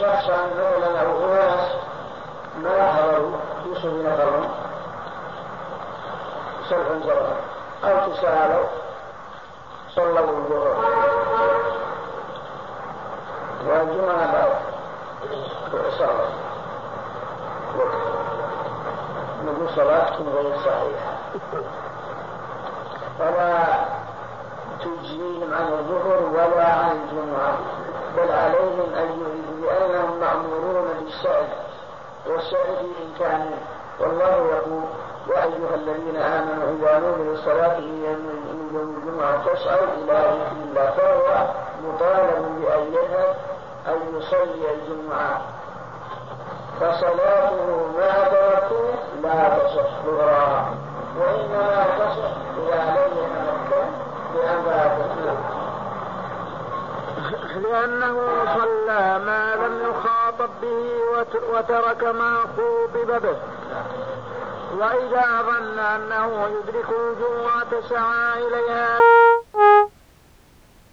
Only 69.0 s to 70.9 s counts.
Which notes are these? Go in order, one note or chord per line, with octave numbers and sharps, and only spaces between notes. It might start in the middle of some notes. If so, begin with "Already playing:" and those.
Already playing: A#4
G#4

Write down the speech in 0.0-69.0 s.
شخصا مثلا أو أناس ما حضروا في صدور نفرهم سبع جرى أو تسالوا صلوا الظهر والجمعة بعد صلاة نقول صلاتكم غير صحيحة فلا تجزيهم عن الظهر ولا عن الجمعة بل عليهم أن يريدوا لأنهم مأمورون بالسعي والسعي في إمكانه والله يقول يا أيها الذين آمنوا إذا نودوا للصلاة من يوم ذكر الله فهو مطالب بأن يذهب أن يصلي الجمعة. فصلاته ما تركوا لا تصح ظهرا وإنما تصح إذا لم يتمكن لأنه صلى ما لم يخاطب به وترك ما خوطب به. وإذا ظن أنه يدرك الجمعة سعى إليها